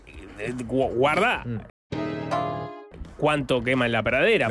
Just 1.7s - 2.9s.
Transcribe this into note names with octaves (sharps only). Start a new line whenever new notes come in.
D#1 F#2 C3 D#4 G#4 E5
D4 E4 F4 G#4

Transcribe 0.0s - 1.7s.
eh, gu- guarda